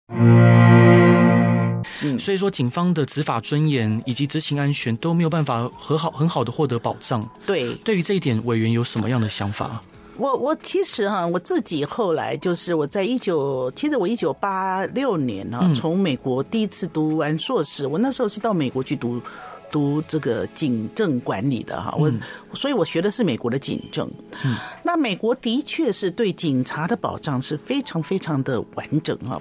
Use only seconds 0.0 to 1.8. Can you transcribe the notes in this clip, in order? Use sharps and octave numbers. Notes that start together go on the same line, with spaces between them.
A#2 F3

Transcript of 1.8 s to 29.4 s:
嗯，所以说警方的执法尊严以及执行安全都没有办法很好很好的获得保障。对，对于这一点，委员有什么样的想法？我我其实哈，我自己后来就是我在一九，其实我一九八六年呢，从美国第一次读完硕士，我那时候是到美国去读。读这个警政管理的哈，我所以，我学的是美国的警政。嗯，那美国的确是对警察的保障是非常非常的完整哈。